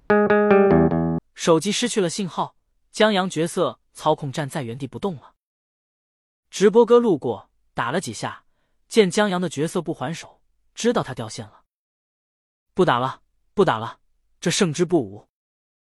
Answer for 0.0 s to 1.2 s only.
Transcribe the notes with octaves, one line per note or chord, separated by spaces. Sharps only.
G#3
G#3
G3
E2
E2